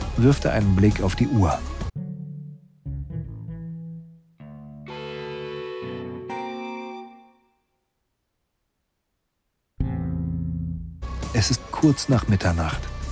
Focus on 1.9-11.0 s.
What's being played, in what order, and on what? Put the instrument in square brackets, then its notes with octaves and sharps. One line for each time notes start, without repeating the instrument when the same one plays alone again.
[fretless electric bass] D3 F3 F#3
G#1 C#2 C#3
A#2 D#3 E3
A1
E3
[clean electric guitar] D2
[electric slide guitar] F#4 A5 [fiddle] A4 B4
[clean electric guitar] C#2 F#2 B2
[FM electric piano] A#3 G5 A#5 [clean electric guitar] C4 [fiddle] D6
[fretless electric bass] A1 E2 C3